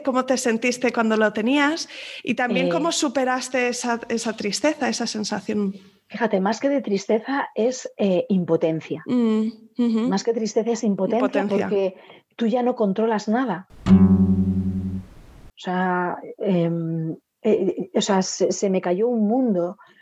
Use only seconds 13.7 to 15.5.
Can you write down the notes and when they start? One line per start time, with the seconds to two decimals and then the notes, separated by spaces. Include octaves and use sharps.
13.86 F#2 G3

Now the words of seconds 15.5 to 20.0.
O sea, em, eh, o sea se, me cayó un mundo